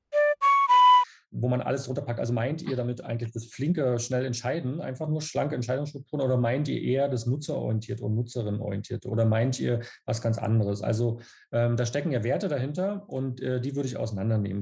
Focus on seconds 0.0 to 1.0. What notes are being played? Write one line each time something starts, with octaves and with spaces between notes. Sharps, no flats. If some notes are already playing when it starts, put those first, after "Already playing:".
D5
C#6
B5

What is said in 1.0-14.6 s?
wo man alles runterpackt. Also meint ihr damit eigentlich das flinke, schnell entscheiden, einfach nur schlanke Entscheidungsstrukturen oder meint ihr eher das nutzerorientiert und nutzerinnenorientiert oder meint ihr was ganz anderes? Also ähm, da stecken ja Werte dahinter und äh, die würde ich auseinandernehmen.